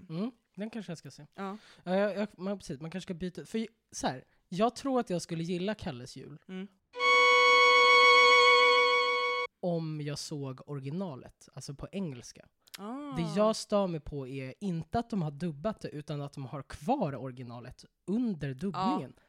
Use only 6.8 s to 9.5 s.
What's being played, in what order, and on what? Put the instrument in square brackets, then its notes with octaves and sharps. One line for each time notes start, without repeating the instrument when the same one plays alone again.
[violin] B4 C#6